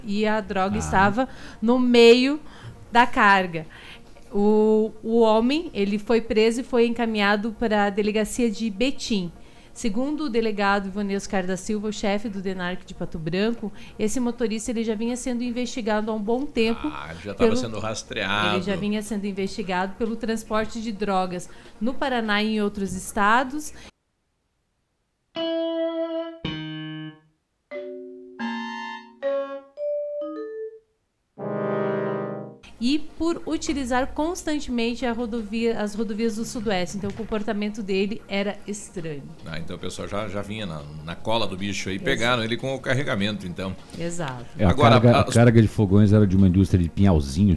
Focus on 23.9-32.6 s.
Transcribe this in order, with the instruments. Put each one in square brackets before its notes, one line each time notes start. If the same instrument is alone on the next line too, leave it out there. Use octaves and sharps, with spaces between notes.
[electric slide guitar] E4
[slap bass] D#3
[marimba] C4 F#4 [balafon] D5
[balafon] A#3 [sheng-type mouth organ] A5 A#5 C6
[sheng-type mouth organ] C#4 [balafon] C#5
[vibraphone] D5
D#4
A4
[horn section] C3 D#3 E3 G3 G#3